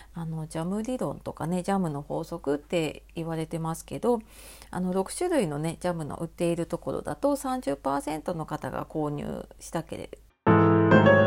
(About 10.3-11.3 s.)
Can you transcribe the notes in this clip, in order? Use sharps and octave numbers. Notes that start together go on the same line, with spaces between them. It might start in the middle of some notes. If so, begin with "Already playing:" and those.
G#2 E3 G#3 A4
G#2 D#3 F#3 A3 C5
C#5